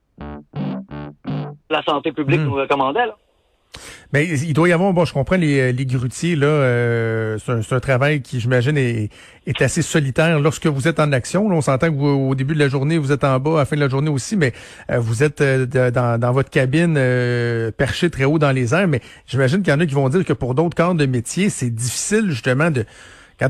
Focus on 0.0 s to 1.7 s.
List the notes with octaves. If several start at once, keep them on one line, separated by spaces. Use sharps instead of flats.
D2
D3 G3 C4
D2
D3 G3 C4